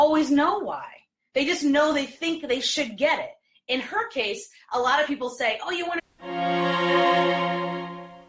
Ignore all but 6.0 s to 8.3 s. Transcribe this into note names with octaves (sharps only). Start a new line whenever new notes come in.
F3 C#4 F4 C#5 A#5 C6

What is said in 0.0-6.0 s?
always know why they just know they think they should get it in her case a lot of people say oh you want